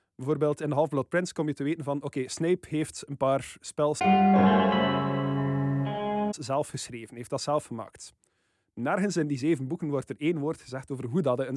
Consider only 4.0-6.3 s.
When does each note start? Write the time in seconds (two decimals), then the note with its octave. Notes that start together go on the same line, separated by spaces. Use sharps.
4.01 G3 F4 F#5
4.34 F#2 C5 C#5
4.46 A3
4.72 C#3 B5 E6
5.86 G#3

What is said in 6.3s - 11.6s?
zelf geschreven, heeft dat zelf gemaakt. Nergens in die zeven boeken wordt er één woord gezegd over hoe dat je een